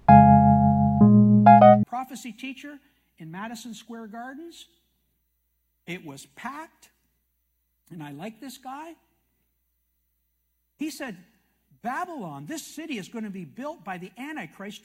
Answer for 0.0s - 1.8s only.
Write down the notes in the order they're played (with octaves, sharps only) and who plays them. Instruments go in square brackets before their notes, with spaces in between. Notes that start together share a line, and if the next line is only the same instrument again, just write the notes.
[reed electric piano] F2 C#3 G#3 F5 G#5
A#2 G#3
F5 G#5
D#5 F#5